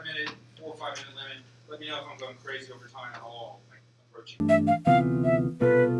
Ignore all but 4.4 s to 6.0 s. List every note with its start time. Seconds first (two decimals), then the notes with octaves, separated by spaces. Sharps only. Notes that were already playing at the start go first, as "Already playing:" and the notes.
Already playing: G2 E3 A3 D4
4.49 E5
4.67 F5
4.86 D2 C3 E3 B3 F4 F5
5.24 E5
5.61 C2 B2 B3 F4 A4 B4